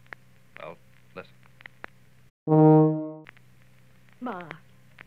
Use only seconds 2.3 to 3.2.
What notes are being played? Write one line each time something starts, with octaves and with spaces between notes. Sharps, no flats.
D#3